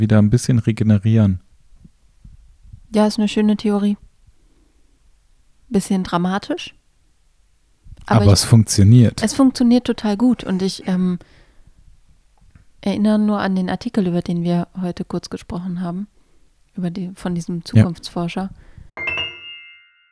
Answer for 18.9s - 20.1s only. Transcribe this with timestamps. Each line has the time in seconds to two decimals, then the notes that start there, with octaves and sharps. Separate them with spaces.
18.97 C7
19.07 E7
19.17 F7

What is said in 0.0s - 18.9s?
wieder ein bisschen regenerieren. Ja, ist eine schöne Theorie. Bisschen dramatisch. Aber, ich, es funktioniert. Es funktioniert total gut und ich ähm, erinnere nur an den Artikel, über den wir heute kurz gesprochen haben, über die, von diesem Zukunftsforscher.